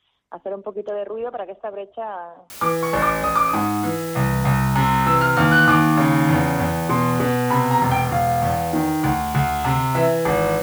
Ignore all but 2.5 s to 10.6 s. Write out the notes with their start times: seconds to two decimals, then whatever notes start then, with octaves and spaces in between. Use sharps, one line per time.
2.61 E3 D6
2.83 C#6
2.93 A1
3.02 D6
3.23 A1 D#6
3.35 D6
3.48 D#6
3.53 G#2
3.83 E3
4.15 C2
4.45 C2
4.76 C3
5.06 E3 E6
5.21 F6
5.37 D#2 F6
5.51 F#6
5.68 D#2 D6
5.97 C#3
6.29 E2
6.60 E2
6.89 B2 C6
7.20 B2
7.50 C3 B5
7.71 A#5
7.81 E1
7.91 G5
8.11 E1 F5
8.42 E2
8.73 D#3
9.03 D2
9.34 D2
9.64 C3
9.95 E3 E5
10.25 G#1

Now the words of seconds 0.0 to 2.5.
hacer un poquito de ruido para que esta brecha